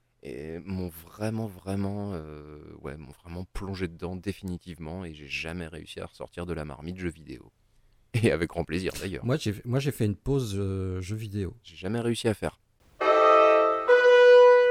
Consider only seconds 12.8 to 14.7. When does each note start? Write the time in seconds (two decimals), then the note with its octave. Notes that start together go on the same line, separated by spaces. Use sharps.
13.01 E4 G4 A4 C5 D#5
13.89 B4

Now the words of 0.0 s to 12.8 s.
eh, m'ont vraiment vraiment euh, ouais m'ont vraiment plongé dedans définitivement et j'ai jamais réussi à ressortir de la marmite jeux vidéo. Et avec grand plaisir d'ailleurs. Moi, j'ai moi, j'ai fait une pause euh, jeu vidéo. J'ai jamais réussi à faire.